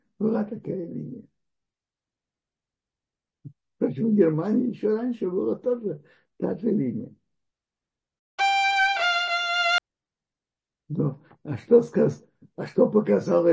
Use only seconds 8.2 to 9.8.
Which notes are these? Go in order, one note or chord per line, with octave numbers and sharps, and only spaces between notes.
G5
F5
F5